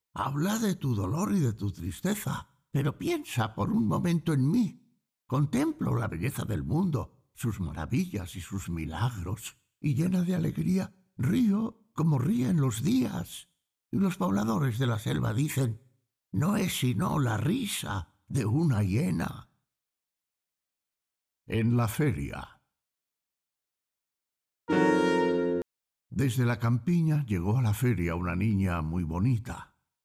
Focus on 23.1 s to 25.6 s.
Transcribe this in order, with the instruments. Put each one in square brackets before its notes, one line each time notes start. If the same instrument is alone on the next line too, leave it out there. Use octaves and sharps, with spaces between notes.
[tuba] F2 [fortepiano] D#3 F#3 [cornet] A#4